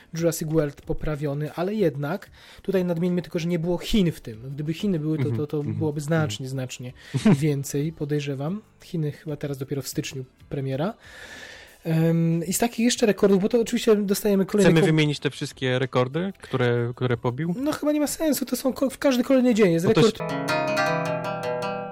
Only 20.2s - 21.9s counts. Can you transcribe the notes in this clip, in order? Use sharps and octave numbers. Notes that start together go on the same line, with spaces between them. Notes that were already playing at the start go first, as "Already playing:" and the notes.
Already playing: E3 G#3 A4
C#3
C#3 D#4 F4
G#3
F4 G4
E3
B2
G3
B2
G3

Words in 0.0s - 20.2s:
Jurassic World poprawiony, ale jednak tutaj nadmieńmy tylko, że nie było Chin w tym. Gdyby Chiny były, to, to, to Mhm, byłoby mhm, znacznie, znacznie więcej, podejrzewam. Chiny chyba teraz dopiero w styczniu premiera. I z takich jeszcze rekordów, bo to oczywiście dostajemy kolejne... Chcemy wymienić te wszystkie rekordy, które, które pobił? No chyba nie ma sensu, to są w każdy kolejny dzień jest Bo to, rekord.